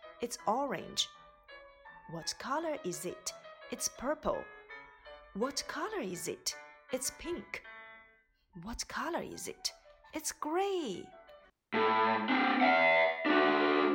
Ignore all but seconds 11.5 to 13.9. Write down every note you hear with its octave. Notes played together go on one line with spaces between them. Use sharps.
A2
C4 D4
E5 F#5
D4 F#4